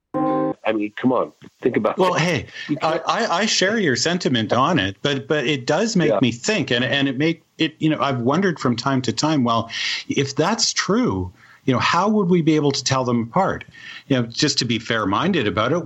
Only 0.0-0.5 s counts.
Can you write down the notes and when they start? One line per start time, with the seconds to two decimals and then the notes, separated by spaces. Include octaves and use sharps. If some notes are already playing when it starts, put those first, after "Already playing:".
0.14 D#3 C4
0.29 G4